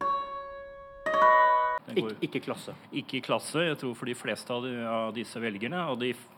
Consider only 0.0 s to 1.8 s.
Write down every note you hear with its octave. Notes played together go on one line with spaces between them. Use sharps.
C#5
D#5
C#5
B4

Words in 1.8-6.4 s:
Går, ikke, ikke, klasse? Ikke klasse. Jeg tror for de fleste av, de, av disse velgerne, og de,